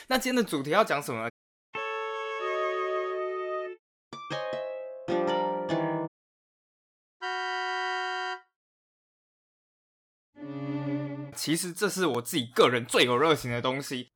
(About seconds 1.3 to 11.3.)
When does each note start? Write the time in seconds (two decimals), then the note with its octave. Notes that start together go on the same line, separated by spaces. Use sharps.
1.75 A4 C#5
2.40 F#4 D#5
4.13 D6
4.30 C5 C#5 D#5 G#5
4.53 E5
5.08 F3 G3 D4
5.27 A#4 D5 B5
5.69 D#3 E3 D5
7.22 F#4 B5 F6 G6
10.38 C#3 D4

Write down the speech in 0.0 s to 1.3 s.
那今天的主题要讲什么呢？